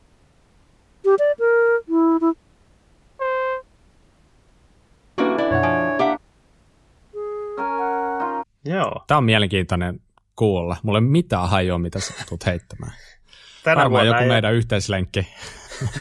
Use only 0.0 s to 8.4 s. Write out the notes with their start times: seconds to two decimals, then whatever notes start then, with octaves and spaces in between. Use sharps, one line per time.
1.05 G4
1.19 D5
1.39 A#4
1.89 E4
2.21 E4
3.20 C5
5.18 D3 E3 G3 A#3 C#4 D4 F#4 B4
5.38 E4 D5
5.51 F#2 B2 C#5 F#5
5.63 F3 G#5 D7
5.99 A#3 D4 G4 E5 F#5
7.14 G#4
7.57 C#4 A#4 G#5
7.79 F#5
8.20 D#4 F4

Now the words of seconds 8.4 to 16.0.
Joo. Tämä on mielenkiintoinen kuulla. Mulla ei mitään hajua, mitä sä tulet heittämään. Tänä Varmaan vuonna, joku ei, meidän yhteislenkki.